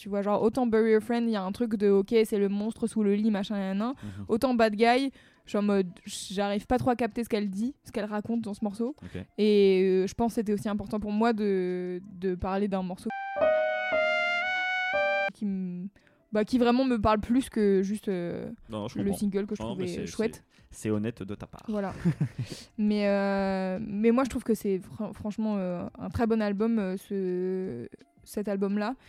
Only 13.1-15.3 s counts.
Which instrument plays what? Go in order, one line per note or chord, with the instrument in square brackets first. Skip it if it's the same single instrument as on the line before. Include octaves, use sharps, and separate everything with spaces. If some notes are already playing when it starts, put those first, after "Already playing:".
Already playing: [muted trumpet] G5
[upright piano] D5
[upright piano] D#5 [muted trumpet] F#5
[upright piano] D#5 [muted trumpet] F5
[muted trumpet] F#5
[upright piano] D5 [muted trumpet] G5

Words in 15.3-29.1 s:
qui me. Bah, qui vraiment me parle plus que juste euh, Non, le single que je Non, trouvais chouette. C'est honnête de ta part. Voilà. mais, euh, mais moi, je trouve que c'est fr- franchement euh, un très bon album, ce, cet album-là.